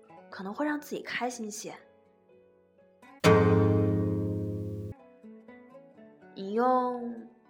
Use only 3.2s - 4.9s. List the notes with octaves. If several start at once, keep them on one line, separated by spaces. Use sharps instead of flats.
F2 G#2 D#5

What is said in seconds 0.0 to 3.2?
可能会让自己开心些。